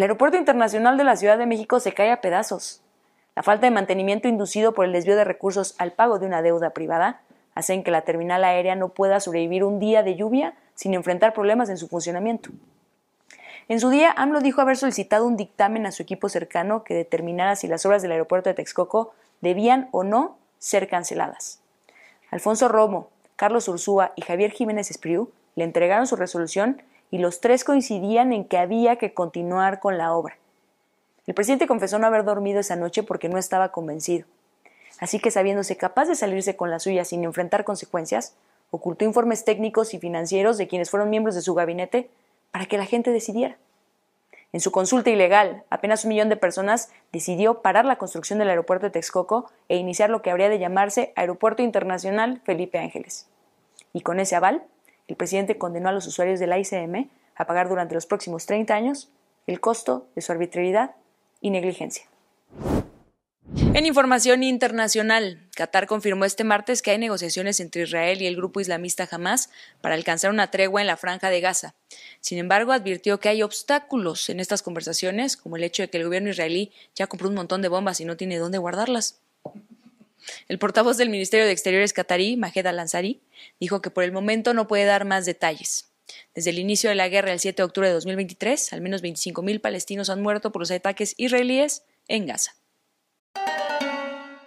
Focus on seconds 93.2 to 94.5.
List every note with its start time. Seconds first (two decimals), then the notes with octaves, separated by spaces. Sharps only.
93.36 G4
93.47 D#4
93.58 D4
93.69 D4
93.80 C#4